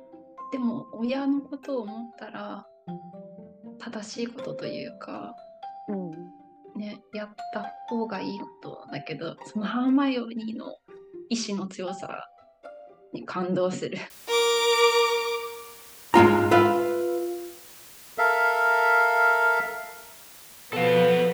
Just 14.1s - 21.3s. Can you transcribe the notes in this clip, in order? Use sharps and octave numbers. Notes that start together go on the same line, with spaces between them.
A#4 D6
G#2 G#3 F4 A#5
F4 B4 E5 F5
A4 A#4 E5 F5
B2 F3 B3 A4 F5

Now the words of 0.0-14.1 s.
でも親のことを思ったら正しいことというか、うん、ね、やった方がいいことだけど、そのハーマイオニーの意志の強さに感動する。